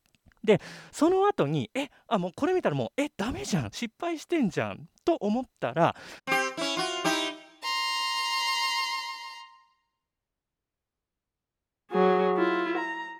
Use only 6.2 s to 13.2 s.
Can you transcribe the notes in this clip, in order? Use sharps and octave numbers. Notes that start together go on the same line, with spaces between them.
C4 G4
C#4 E4
F4 F#4
D#4 E4 G4
A#5 C6
F#3 G#4
E4 F4
A#5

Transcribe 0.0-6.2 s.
でその後にえあもうこれ見たらもうえダメじゃん。失敗してんじゃん。と思ったら